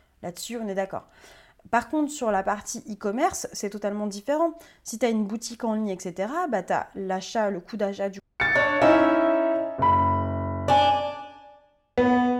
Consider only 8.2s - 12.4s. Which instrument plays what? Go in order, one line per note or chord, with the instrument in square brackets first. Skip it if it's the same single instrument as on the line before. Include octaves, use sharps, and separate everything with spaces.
[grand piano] A6 C#7
[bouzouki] D4 [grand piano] C#5
[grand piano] C#4 D#4 E4 [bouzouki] E5
[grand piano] F#1 B5
[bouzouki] D4 G#5
[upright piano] B3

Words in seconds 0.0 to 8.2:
Là-dessus, on est d'accord. Par contre, sur la partie e-commerce, c'est totalement différent. Si tu as une boutique en ligne, etc., bah, tu l'achat, le coût d'achat du